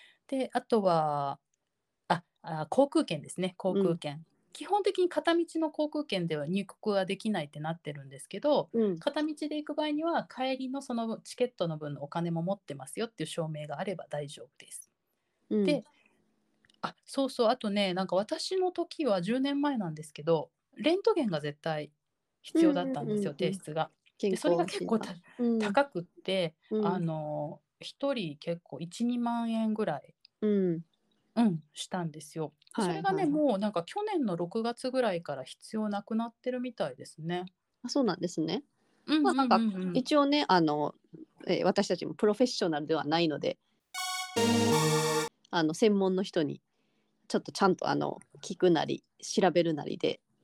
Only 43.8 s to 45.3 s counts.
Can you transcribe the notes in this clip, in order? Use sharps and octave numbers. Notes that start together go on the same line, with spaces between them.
F#5 C#6
G#2 A#3 A#4 A#5
D#3 A#4 A5 C#6 D6 A#6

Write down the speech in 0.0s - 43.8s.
であとはああ航空券ですね。航空券、基本的に片道の航空券では入国はできないってなってるんですけどうん。片道で行く場合には帰りのそのチケットの分のお金も持ってますよっていう証明があれば大丈夫です。うん。であそうそう。あとねなんか私の時は10年前なんですけどレントゲンが絶対 必要だったんですよ、提出が。でそれが結構たうん。高くって、うん。あの1人結構12万円ぐらい、うん うん、したんですよ。それがね、はいもうなんか去年の6月ぐらいから必要なくなってるみたいですね。あそうなんですね。うんまあなんか一応ねあの、えー私たちもプロフェッショナルではないので